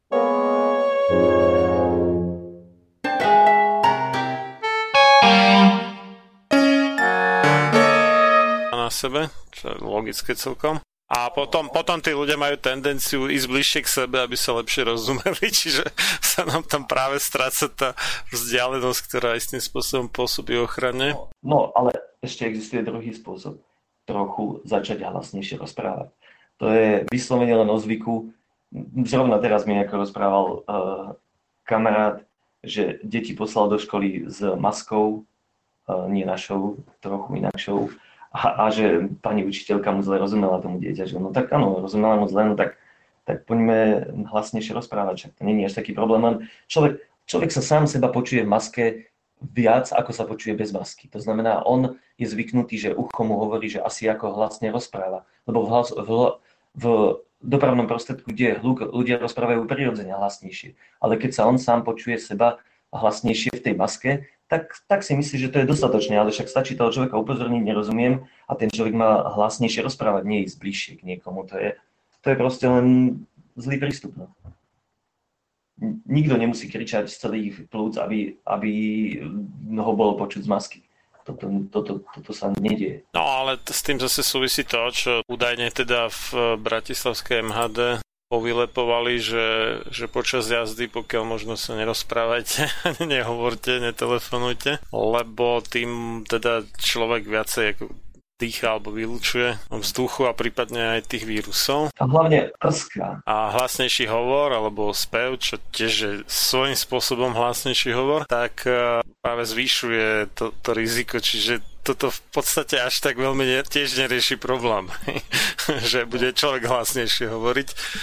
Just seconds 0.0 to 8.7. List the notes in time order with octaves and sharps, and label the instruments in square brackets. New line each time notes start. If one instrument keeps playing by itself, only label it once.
[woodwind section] G#3 A#3 B3 [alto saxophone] C#5
[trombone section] F2 [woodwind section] G#2
[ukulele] D4 C5 G5 [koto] A5
[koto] G#3 F#4 [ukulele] B4 E5
[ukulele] E5
[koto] C3 A#4 F#5 [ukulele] C#5 A#5
[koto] C4 E4 G4
[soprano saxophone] A4
[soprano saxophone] C#5 [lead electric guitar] G#5
[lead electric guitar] G3 [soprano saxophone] A#3
[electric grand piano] C#4 D#5
[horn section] F#3 A#3 G#5 [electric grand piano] A6
[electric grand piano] D3
[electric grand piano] A#3 A4 C#5 [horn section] D#5